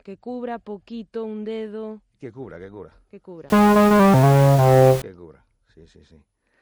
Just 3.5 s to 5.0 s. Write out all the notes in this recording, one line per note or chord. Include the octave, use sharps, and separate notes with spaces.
G#3
G#3
G#3
G3
C3
C#3
C3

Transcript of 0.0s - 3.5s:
¿Que cubra poquito, un dedo? Que cubra, que cubra. Que cubra.